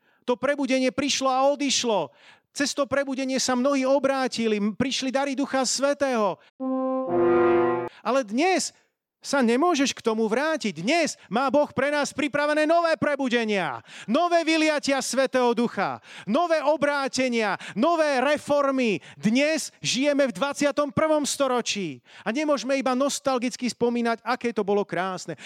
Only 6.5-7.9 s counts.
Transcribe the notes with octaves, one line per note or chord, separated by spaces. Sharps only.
C4
B2 F3 F4